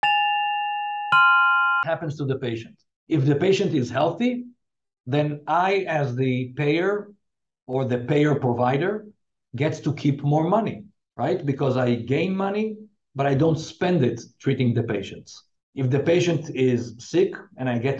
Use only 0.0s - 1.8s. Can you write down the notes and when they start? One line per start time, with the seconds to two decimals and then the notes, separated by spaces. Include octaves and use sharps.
0.03 G#5 A6 E7 F7
1.12 C6 F6 D#7 F#7